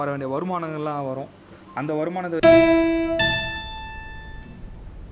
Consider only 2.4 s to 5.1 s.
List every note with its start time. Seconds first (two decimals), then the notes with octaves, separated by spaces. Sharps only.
2.43 E4
3.20 A5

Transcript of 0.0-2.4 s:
வர வேண்டிய வருமானங்கள்லாம் வரும். அந்த வருமானத்தை